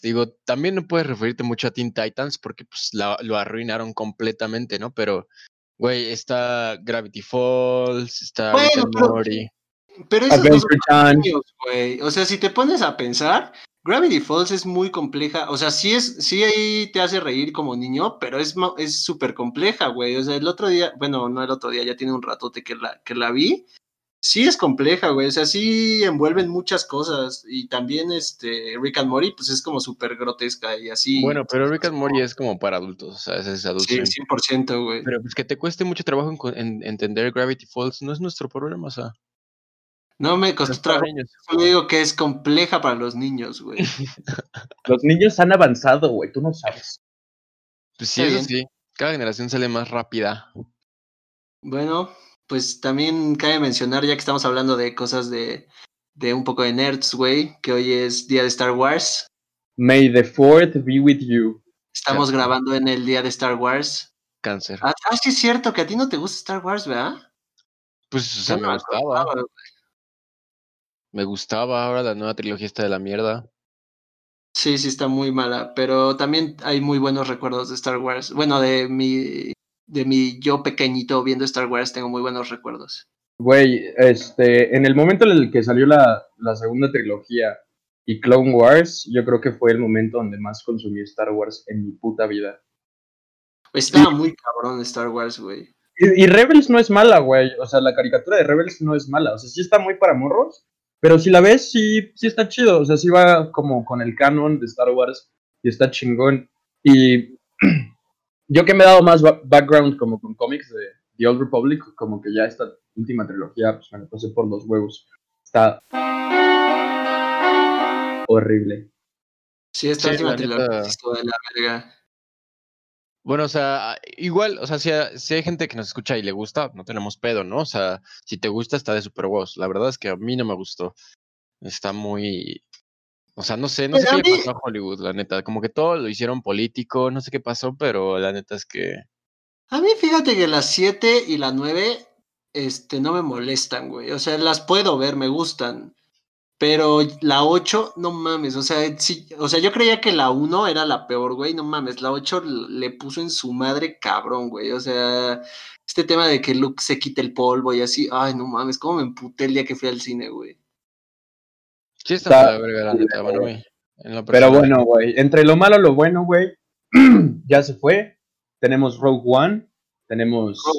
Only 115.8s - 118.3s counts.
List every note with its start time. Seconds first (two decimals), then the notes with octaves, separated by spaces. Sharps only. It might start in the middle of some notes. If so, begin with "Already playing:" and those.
115.93 C4 D#4
116.30 D4 F#4
116.67 C4 D#4
117.04 C4 D#4
117.41 D4 F#4
117.78 C4 D#4